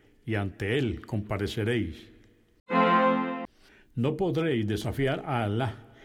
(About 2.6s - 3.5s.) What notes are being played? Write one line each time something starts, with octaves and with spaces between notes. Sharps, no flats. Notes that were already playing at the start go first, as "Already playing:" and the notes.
F3 A3 C4 C5